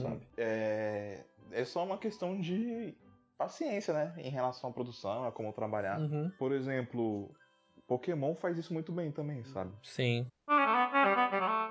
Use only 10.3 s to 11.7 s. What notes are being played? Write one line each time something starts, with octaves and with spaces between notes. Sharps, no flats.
D4
C#4
A3
B3
C#4
G3
B3
G3
F#3
A3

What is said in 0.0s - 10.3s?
sabe? É, é só uma questão de paciência, né, em relação à produção, a como trabalhar. Uhum. Por exemplo, Pokémon faz isso muito bem também, sabe? Sim.